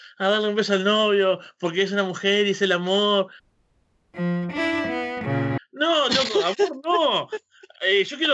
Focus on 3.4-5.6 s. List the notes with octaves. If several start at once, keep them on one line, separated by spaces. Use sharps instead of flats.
F3
D4 E4
B3
A#2 C#3